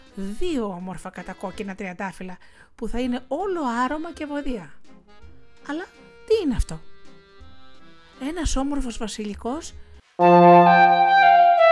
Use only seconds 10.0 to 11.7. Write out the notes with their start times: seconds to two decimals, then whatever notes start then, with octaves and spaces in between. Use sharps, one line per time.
10.20 F3 A5
10.43 A5
10.66 G5
10.88 G5
11.05 G5
11.22 F5
11.57 E5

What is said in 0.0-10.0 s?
δύο όμορφα κατακόκκινα τριαντάφυλλα που θα είναι όλο άρωμα και βοδία. Αλλά τι είναι αυτό; Ένας όμορφος βασιλικός